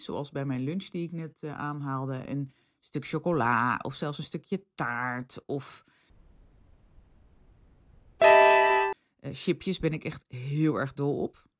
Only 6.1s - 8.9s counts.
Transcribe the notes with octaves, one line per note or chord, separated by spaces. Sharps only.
G4 D#5 E5 A5 B5